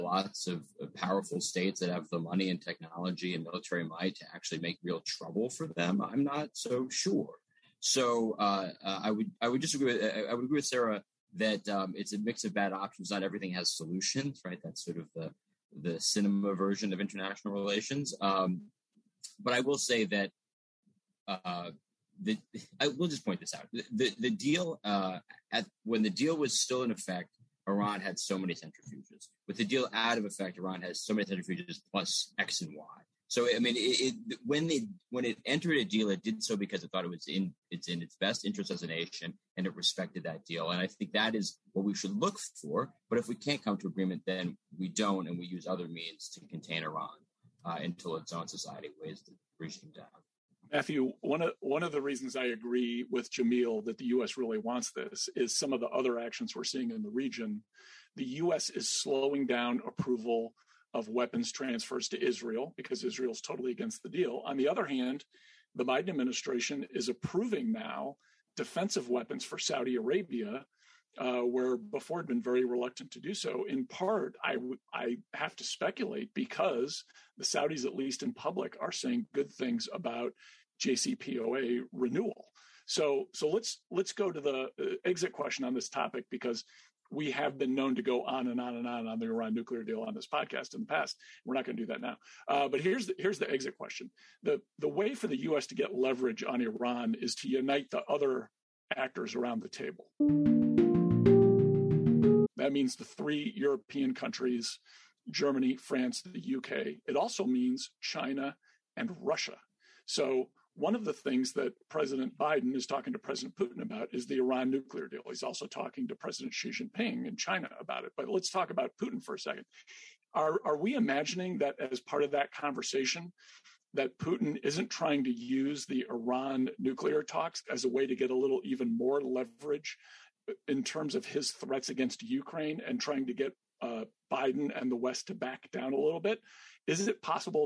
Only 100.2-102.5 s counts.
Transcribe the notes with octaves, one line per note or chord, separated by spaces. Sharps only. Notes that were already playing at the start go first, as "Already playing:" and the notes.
Already playing: D4
D#3
A#3
A#3
G#3 F4
F3
A#2
A#3 G4
G3
D3
G3
D#3
A#3
A#3 G#4